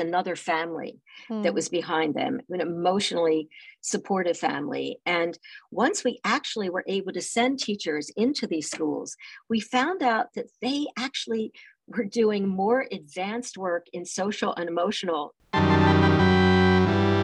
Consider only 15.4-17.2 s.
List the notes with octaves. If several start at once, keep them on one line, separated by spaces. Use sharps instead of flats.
F#2 D#3 G3 A5 C6
A5 C6
A5
G5 B5
G5 B5
F#2 F#3 G5 B5
G2 E3 G3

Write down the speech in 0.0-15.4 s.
another family mm. that hmm. was behind them, an emotionally supportive family. And once we actually were able to send teachers into these schools, we found out that they actually were doing more advanced work in social and emotional